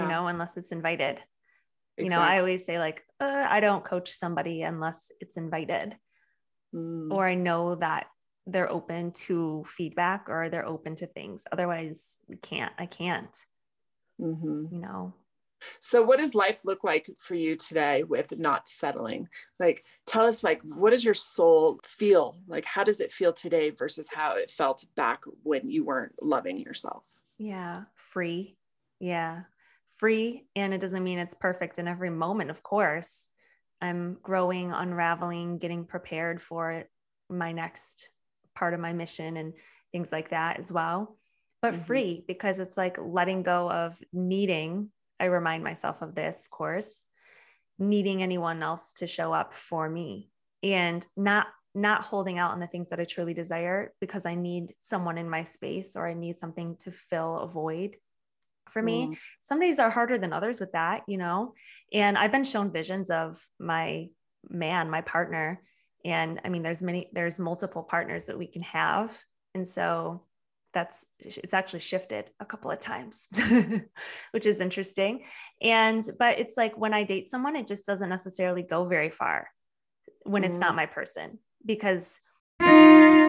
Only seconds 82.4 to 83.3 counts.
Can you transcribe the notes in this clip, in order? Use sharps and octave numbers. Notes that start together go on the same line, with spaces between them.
D#4 F4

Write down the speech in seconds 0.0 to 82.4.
you know, unless it's invited. You know. I always say, like, uh, I don't coach somebody unless it's invited Mm, or I know that they're open to feedback or they're open to things. Otherwise, we can't, I can't, mhm. you know. So, what does life look like for you today with not settling? Like, tell us, like, what does your soul feel? Like, how does it feel today versus how it felt back when you weren't loving yourself? Yeah. Free. Yeah. Free. And it doesn't mean it's perfect in every moment, of course. I'm growing, unraveling, getting prepared for my next part of my mission and things like that as well. But Mhm. free because it's like letting go of needing. I remind myself of this, of course, needing anyone else to show up for me and not not holding out on the things that I truly desire because I need someone in my space or I need something to fill a void for me. Mm, Some days are harder than others with that, you know. And I've been shown visions of my man, my partner, and I mean there's many there's multiple partners that we can have. And so that's it's actually shifted a couple of times which is interesting and but it's like when i date someone it just doesn't necessarily go very far when it's not my person because